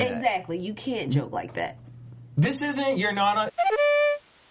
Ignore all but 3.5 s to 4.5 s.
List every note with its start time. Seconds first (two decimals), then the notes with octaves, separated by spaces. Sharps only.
3.58 F5
3.65 G5
3.71 A4
3.77 D5